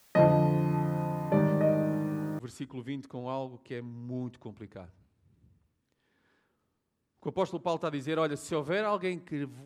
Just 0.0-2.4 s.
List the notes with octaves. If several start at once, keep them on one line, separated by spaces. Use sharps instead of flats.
F2 D3 F3 D#5
G#2 D#3 G3 D5
D#5